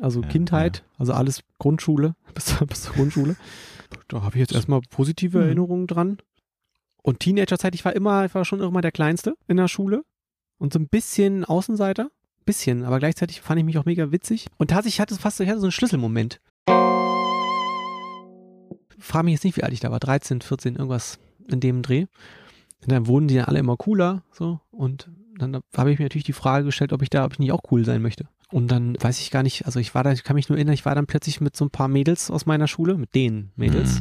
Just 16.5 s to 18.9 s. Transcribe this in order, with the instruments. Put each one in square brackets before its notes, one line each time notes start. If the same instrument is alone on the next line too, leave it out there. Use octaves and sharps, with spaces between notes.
[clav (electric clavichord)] F#3 A#3 C5 [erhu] C6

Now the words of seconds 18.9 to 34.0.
Frage mich jetzt nicht, wie alt ich da war. 13, 14, irgendwas in dem Dreh. Und dann wurden die dann alle immer cooler, so. Und dann habe ich mir natürlich die Frage gestellt, ob ich da, ob ich nicht auch cool sein möchte. Und dann weiß ich gar nicht, also ich war da, ich kann mich nur erinnern, ich war dann plötzlich mit so ein paar Mädels aus meiner Schule, mit den Mädels,